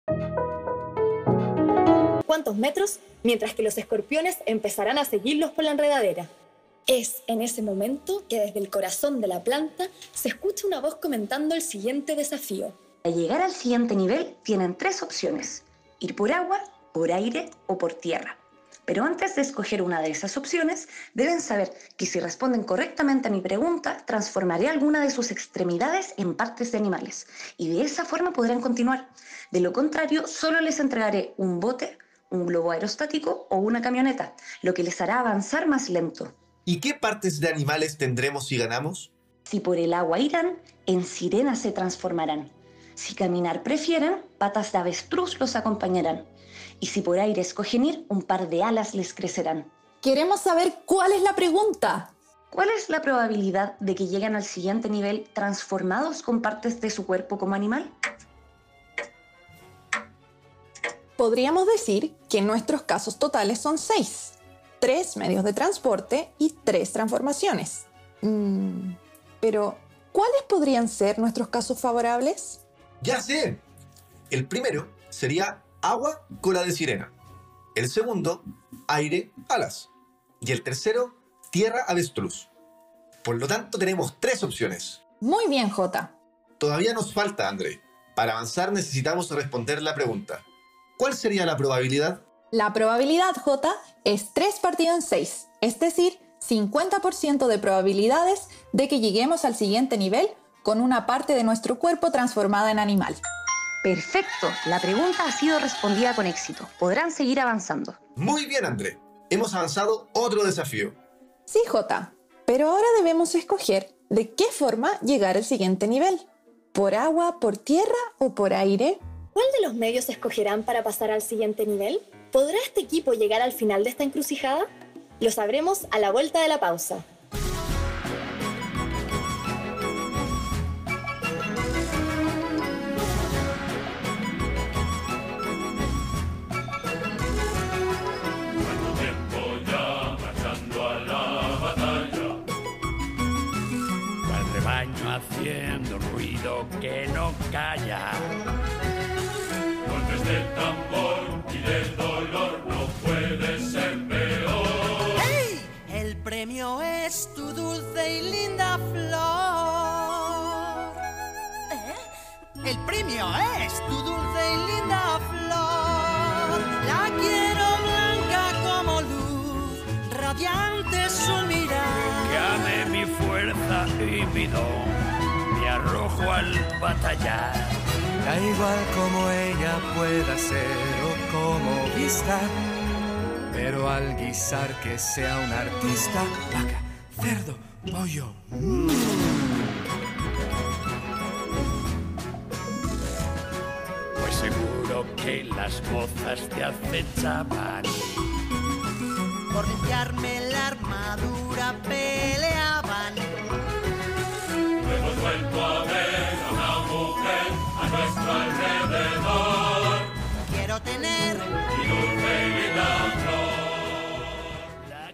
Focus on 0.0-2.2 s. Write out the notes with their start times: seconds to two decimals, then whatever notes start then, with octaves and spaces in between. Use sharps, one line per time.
0.08 E2 B2 G#3 D#5
0.37 B4
0.67 B4
0.97 A4
1.27 B2 F#3 A3 G#4
1.57 D#4
1.69 G#4
1.77 F#4
1.86 E4
2.01 E4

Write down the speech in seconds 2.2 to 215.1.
cuantos metros, mientras que los escorpiones empezarán a seguirlos por la enredadera. Es en ese momento que desde el corazón de la planta se escucha una voz comentando el siguiente desafío. Al llegar al siguiente nivel tienen tres opciones, ir por agua, por aire o por tierra. Pero antes de escoger una de esas opciones, deben saber que si responden correctamente a mi pregunta, transformaré alguna de sus extremidades en partes de animales. Y de esa forma podrán continuar. De lo contrario, solo les entregaré un bote, un globo aerostático o una camioneta, lo que les hará avanzar más lento. ¿Y qué partes de animales tendremos si ganamos? Si por el agua irán, en sirenas se transformarán. Si caminar prefieren, patas de avestruz los acompañarán. Y si por aire escogen ir, un par de alas les crecerán. Queremos saber cuál es la pregunta. ¿Cuál es la probabilidad de que lleguen al siguiente nivel transformados con partes de su cuerpo como animal? Podríamos decir que nuestros casos totales son seis. Tres medios de transporte y tres transformaciones. Mm, pero, ¿cuáles podrían ser nuestros casos favorables? Ya sé. El primero sería agua, cola de sirena. El segundo, aire, alas. Y el tercero, tierra, avestruz. Por lo tanto, tenemos tres opciones. Muy bien, Jota. Todavía nos falta, André. Para avanzar necesitamos responder la pregunta. ¿Cuál sería la probabilidad? La probabilidad, J, es 3 partido en 6, es decir, 50% de probabilidades de que lleguemos al siguiente nivel con una parte de nuestro cuerpo transformada en animal. Perfecto, la pregunta ha sido respondida con éxito. Podrán seguir avanzando. Muy bien, André. Hemos avanzado otro desafío. Sí, J, pero ahora debemos escoger de qué forma llegar al siguiente nivel. ¿Por agua, por tierra o por aire? ¿Cuál de los medios escogerán para pasar al siguiente nivel? ¿Podrá este equipo llegar al final de esta encrucijada? Lo sabremos a la vuelta de la pausa. Haciendo ruido que no calla. Golpes del tambor y del dolor no puede ser peor. ¡Hey! El premio es tu dulce y linda flor. ¿Eh? El premio es tu dulce y linda flor. La quiero blanca como luz, radiante su mirada. Que ame mi fuerza y mi don. Arrojo al batallar. Da igual como ella pueda ser o como vista, pero al guisar que sea un artista, vaca, cerdo, pollo. Pues seguro que las mozas te acechaban. Por limpiarme la armadura peleaban. No hemos vuelto a ver a una mujer a nuestro alrededor. Quiero tener Y dulce